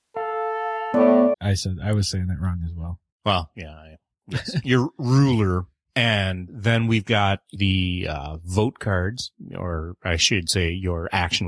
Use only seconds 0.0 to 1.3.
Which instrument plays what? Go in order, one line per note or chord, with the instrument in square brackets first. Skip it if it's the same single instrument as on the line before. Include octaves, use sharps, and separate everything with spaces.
[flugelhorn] A4 [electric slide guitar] F5
[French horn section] A2 [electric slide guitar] B3 [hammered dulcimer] D5 C#6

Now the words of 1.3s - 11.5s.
I, I said, I was saying that wrong as well. Well, yeah, I- yes. your ruler. And then we've got the uh, vote cards, or I should say your action